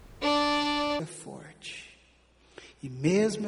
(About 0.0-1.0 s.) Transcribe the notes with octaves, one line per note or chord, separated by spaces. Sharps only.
D4 D5